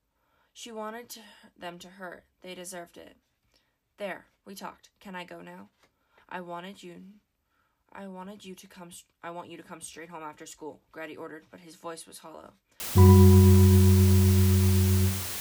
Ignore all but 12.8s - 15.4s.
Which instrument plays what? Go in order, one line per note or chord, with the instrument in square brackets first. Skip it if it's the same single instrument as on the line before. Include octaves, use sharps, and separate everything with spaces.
[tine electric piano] F#2 G3 F#4 B5